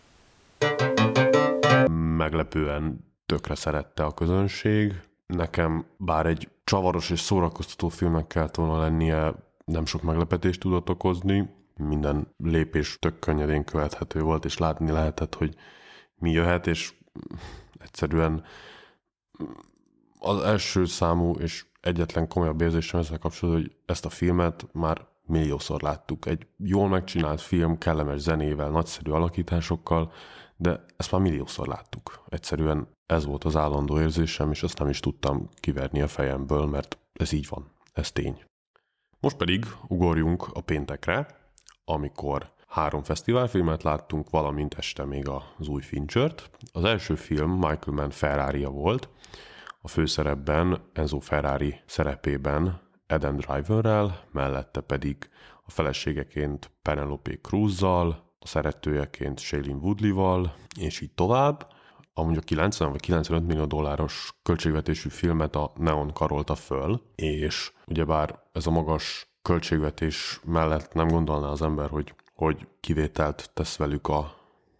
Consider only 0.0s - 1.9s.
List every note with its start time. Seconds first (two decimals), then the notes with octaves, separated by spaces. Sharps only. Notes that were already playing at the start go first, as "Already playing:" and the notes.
0.62 D3
0.79 C3
0.97 A2
1.16 C3
1.33 D3
1.63 D3
1.70 C3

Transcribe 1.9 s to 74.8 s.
meglepően tökre szerette a közönség. Nekem bár egy csavaros és szórakoztató filmek kellett volna lennie, nem sok meglepetést tudott okozni, minden lépés tök könnyedén követhető volt, és látni lehetett, hogy mi jöhet, és egyszerűen az első számú és egyetlen komolyabb érzésem ezzel kapcsolatban, hogy ezt a filmet már milliószor láttuk. Egy jól megcsinált film, kellemes zenével, nagyszerű alakításokkal, de ezt már milliószor láttuk. Egyszerűen ez volt az állandó érzésem, és azt nem is tudtam kiverni a fejemből, mert ez így van. Ez tény. Most pedig ugorjunk a péntekre, amikor három fesztiválfilmet láttunk, valamint este még az új Finchert. Az első film Michael Mann ferrari volt, a főszerepben Enzo Ferrari szerepében Adam Driverrel, mellette pedig a feleségeként Penelope Cruz-zal, a szeretőjeként Shailene Woodley-val, és így tovább. Amúgy a 90 vagy 95 millió dolláros költségvetésű filmet a Neon karolta föl, és ugyebár ez a magas költségvetés mellett nem gondolná az ember, hogy, hogy kivételt tesz velük a